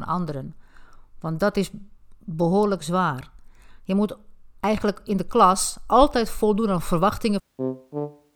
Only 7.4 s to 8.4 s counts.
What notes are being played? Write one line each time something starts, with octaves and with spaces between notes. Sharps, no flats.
C3
D3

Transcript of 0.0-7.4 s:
anderen. Want dat is behoorlijk zwaar. Je moet eigenlijk in de klas altijd voldoen aan verwachtingen